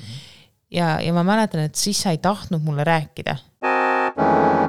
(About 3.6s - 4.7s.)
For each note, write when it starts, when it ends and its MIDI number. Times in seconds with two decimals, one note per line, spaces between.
3.63 4.08 60
3.63 4.08 66
3.63 4.08 70
3.63 4.08 75
3.63 4.08 80
3.63 4.08 81
4.17 4.65 41
4.17 4.65 51
4.17 4.65 52
4.17 4.65 56
4.17 4.65 57
4.17 4.65 61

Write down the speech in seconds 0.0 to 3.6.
-hmm. ja, ja ma mäletan, et siis sa ei tahtnud mulle rääkida